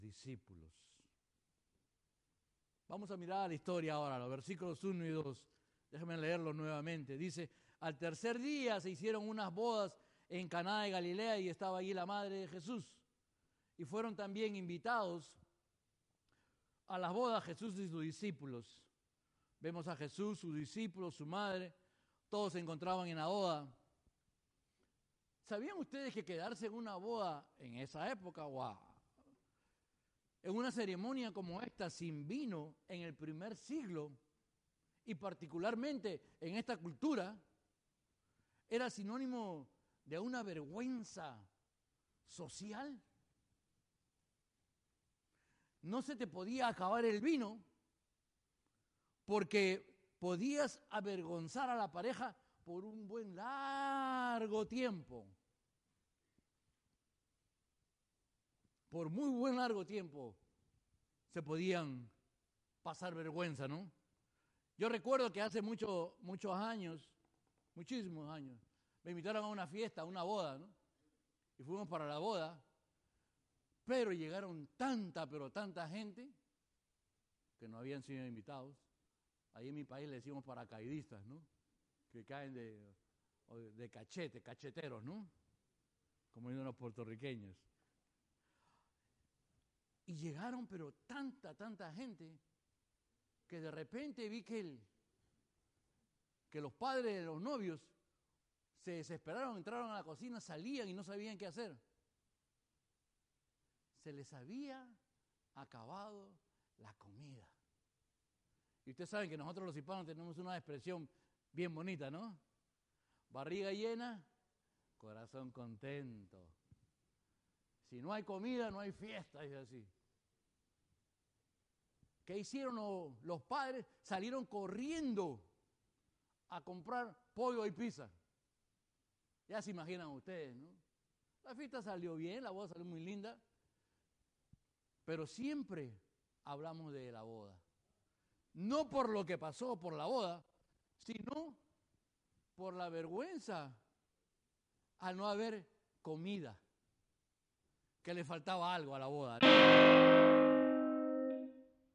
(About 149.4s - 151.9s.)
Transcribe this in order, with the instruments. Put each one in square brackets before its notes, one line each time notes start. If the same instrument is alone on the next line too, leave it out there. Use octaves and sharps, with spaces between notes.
[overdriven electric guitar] C4 D#4